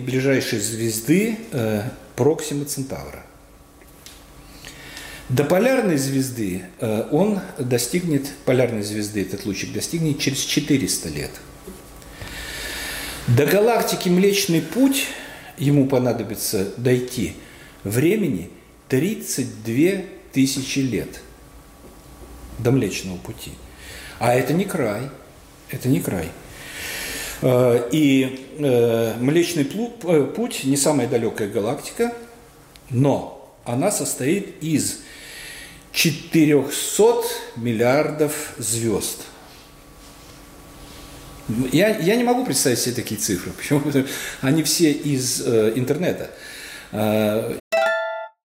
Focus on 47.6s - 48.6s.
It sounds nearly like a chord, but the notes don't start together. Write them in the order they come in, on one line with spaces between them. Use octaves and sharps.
E5 G5 F5 A5